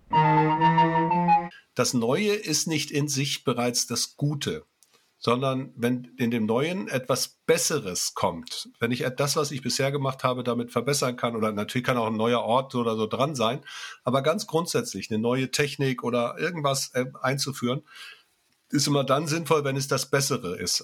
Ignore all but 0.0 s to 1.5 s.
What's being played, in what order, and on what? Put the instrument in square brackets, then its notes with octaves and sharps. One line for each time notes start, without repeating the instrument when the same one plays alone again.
[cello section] D#3 [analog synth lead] A#5
[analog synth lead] A5
A5
A#5
[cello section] E3 [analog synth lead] A#5
[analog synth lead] A#5
A#5
[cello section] F3 [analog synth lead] A5
[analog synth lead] G#5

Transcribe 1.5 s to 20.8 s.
Das Neue ist nicht in sich bereits das Gute sondern wenn in dem Neuen etwas Besseres kommt, wenn ich das, was ich bisher gemacht habe, damit verbessern kann, oder natürlich kann auch ein neuer Ort oder so dran sein, aber ganz grundsätzlich eine neue Technik oder irgendwas äh, einzuführen, ist immer dann sinnvoll, wenn es das Bessere ist.